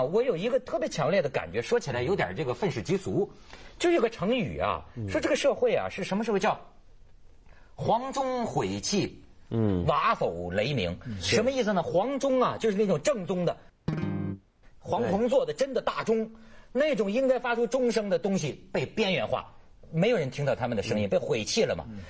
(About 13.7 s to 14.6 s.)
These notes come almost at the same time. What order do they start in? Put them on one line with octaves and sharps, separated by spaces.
D#3 G#3 F3 G2